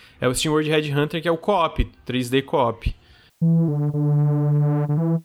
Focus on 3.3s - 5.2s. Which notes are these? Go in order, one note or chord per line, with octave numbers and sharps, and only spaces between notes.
E3
D3
D3
D3
E3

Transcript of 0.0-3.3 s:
É o SteamWorld Red Hunter, que é o co-op, 3D co-op.